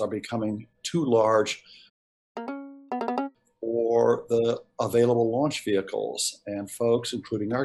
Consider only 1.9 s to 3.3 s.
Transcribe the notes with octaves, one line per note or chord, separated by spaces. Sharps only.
A#3
C#4
B3
A#3
B3
C#4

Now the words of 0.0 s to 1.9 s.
are becoming too large